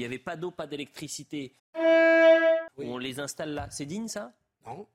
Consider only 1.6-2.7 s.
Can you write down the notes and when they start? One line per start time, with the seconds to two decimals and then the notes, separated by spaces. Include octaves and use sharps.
1.78 E4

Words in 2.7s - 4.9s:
Oui. où on les installe là. C'est digne ça? Non,